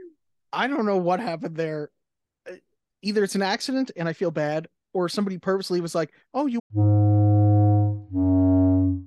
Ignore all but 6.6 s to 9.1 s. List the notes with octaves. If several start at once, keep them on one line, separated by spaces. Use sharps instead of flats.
G#2
F#2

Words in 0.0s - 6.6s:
I don't know what happened there. Uh, Either it's an accident and I feel bad, or somebody purposely was like, "Oh, you